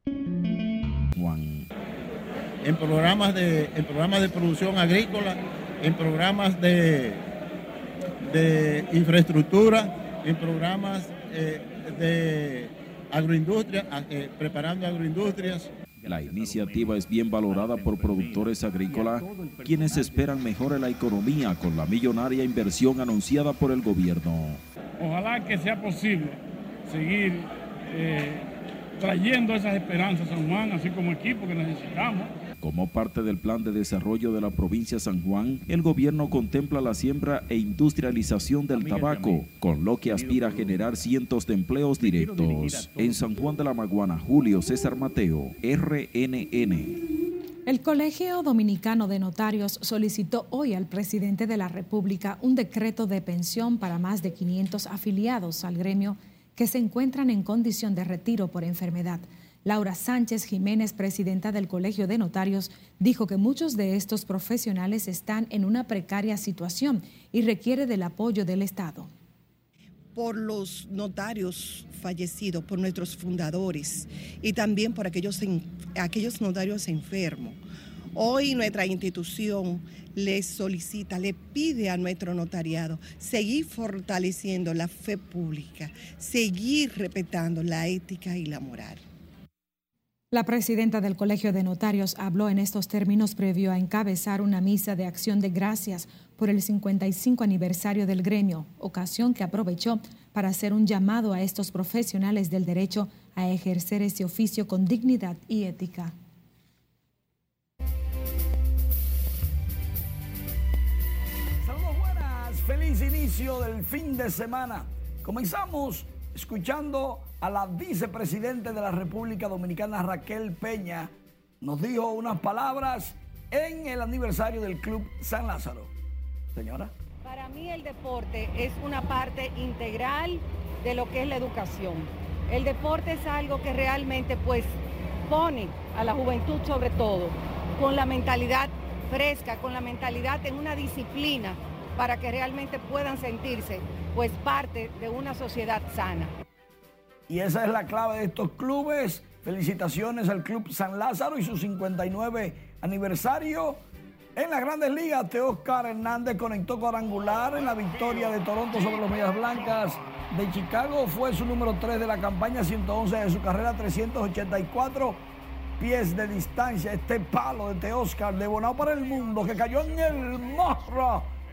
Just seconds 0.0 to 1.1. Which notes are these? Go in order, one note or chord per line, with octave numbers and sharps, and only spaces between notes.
C#4
F3
A3
A3
C#2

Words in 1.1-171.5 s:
Juan. En programas de, en programas de producción agrícola, en programas de, de infraestructura, en programas eh, de agroindustria, eh, preparando agroindustrias. La iniciativa es bien valorada por productores agrícolas, quienes esperan mejore la economía con la millonaria inversión anunciada por el gobierno. Ojalá que sea posible seguir eh, trayendo esas esperanzas a Juan, así como equipo que necesitamos. Como parte del plan de desarrollo de la provincia de San Juan, el gobierno contempla la siembra e industrialización del tabaco, con lo que aspira a generar cientos de empleos directos. En San Juan de la Maguana, Julio César Mateo, RNN. El Colegio Dominicano de Notarios solicitó hoy al presidente de la República un decreto de pensión para más de 500 afiliados al gremio que se encuentran en condición de retiro por enfermedad. Laura Sánchez Jiménez, presidenta del Colegio de Notarios, dijo que muchos de estos profesionales están en una precaria situación y requiere del apoyo del Estado. Por los notarios fallecidos, por nuestros fundadores y también por aquellos, aquellos notarios enfermos. Hoy nuestra institución les solicita, le pide a nuestro notariado seguir fortaleciendo la fe pública, seguir respetando la ética y la moral. La presidenta del Colegio de Notarios habló en estos términos previo a encabezar una misa de acción de gracias por el 55 aniversario del gremio, ocasión que aprovechó para hacer un llamado a estos profesionales del derecho a ejercer ese oficio con dignidad y ética. Saludos buenas, feliz inicio del fin de semana. Comenzamos escuchando a la vicepresidente de la República Dominicana, Raquel Peña, nos dijo unas palabras en el aniversario del Club San Lázaro. Señora. Para mí el deporte es una parte integral de lo que es la educación. El deporte es algo que realmente pues pone a la juventud sobre todo con la mentalidad fresca, con la mentalidad en una disciplina para que realmente puedan sentirse pues parte de una sociedad sana. Y esa es la clave de estos clubes. Felicitaciones al Club San Lázaro y su 59 aniversario. En las grandes ligas, Teóscar Hernández conectó cuadrangular en la victoria de Toronto sobre los Medias Blancas de Chicago. Fue su número 3 de la campaña, 111 de su carrera, 384 pies de distancia. Este palo de Teóscar de Bonao para el mundo que cayó en el morro